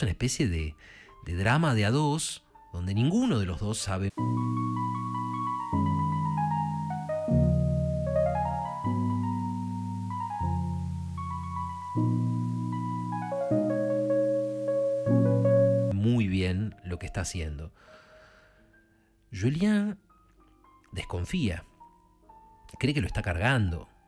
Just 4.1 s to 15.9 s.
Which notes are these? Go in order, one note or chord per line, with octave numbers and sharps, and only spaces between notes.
A#2 F#3 B3 D#4 B5
C#6
C#6
B5
C#6
B5
C#6
B5
A#5
F#2 D#3 G#3 C#4 B5
B5
B5
B5
A#5
G#5
A#5
F#5
D#5
D#2 C#3 F3 A#3
C#5
D#5
F5
G#5
A#5
B5
G#2 F#3 B3 B5
B5
A#5
B5
A#5
G#5
F2 C#3 F3 A#5
C#6
B5
C#6
B5
B5
B5
A#2 F3 B3 D#4
B5
G#5
F#5
C#5
F5
B2 G#3 D#4 D#5
C#5
C#5
C#5
C#5
A#2 F#3 A#3 C#4 C#5
B4
C#5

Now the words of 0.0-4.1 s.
una especie de, de drama de a dos, donde ninguno de los dos sabe